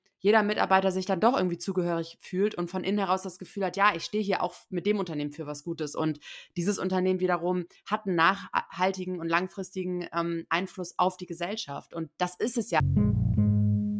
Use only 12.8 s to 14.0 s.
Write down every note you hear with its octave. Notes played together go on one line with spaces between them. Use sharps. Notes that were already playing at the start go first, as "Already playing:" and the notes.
Already playing: F#1 C#3
A#1 G#3
G#2 G#3